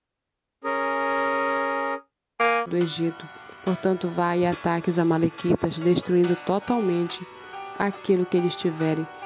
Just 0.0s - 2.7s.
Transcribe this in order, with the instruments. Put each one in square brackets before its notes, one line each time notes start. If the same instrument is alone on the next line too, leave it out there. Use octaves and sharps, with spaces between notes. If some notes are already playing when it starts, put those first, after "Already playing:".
[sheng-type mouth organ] C#4 G#4 A#4
[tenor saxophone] A#3 [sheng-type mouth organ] G#5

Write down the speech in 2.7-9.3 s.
do Egito Portanto, vá e ataque os Amalequitas, destruindo totalmente aquilo que eles tiverem.